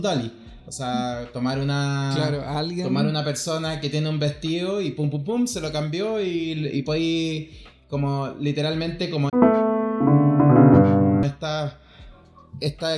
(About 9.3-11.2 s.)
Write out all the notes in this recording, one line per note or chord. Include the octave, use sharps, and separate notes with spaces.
B3
A3
C#3
D3
D3
B2
C#3
G2